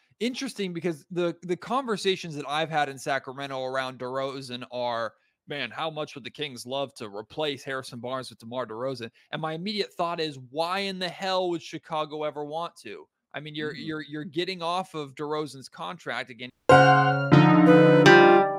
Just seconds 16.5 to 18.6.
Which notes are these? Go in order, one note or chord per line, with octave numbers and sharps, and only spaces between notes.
C#3 C5 F#5 F6
D3 F3 D#4
B4
G3 F4